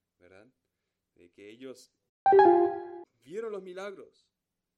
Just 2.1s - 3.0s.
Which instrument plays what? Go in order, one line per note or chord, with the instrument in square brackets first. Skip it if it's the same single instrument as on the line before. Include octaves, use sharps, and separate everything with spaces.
[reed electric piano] G5
G4
G#5
F4